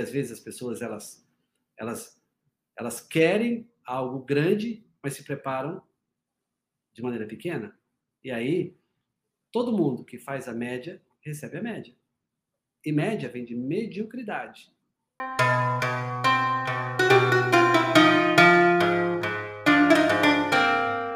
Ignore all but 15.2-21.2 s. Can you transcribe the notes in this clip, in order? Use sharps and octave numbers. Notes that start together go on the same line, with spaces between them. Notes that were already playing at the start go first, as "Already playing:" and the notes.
Already playing: C4
B2
B2
C4
B2
F#4
B2 G4
F#4
C4 F4
E4
F3 D#4
F3
G#2
G#2
F3 D4
E4
D#4
G#2
D4
A#3 C4